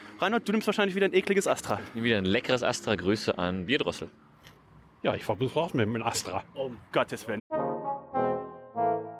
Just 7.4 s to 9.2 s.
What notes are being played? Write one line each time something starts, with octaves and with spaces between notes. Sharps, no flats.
D#2 C#3 F3 D#4
C#4
E2 B2 G#3 C4
A2 E3 A3 A#3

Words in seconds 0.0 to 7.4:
Reinhold, du nimmst wahrscheinlich wieder ein ekliges Astra. Ich nehme wieder ein leckeres Astra. Grüße an Bierdrossel. Ja, ich versuche auch mit dem Astra. Um Gottes Willen.